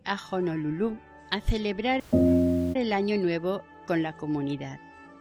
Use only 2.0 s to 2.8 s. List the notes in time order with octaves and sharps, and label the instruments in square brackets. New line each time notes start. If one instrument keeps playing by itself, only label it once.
[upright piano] F2 F3 C4 D#5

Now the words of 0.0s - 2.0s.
a Honolulu a celebrar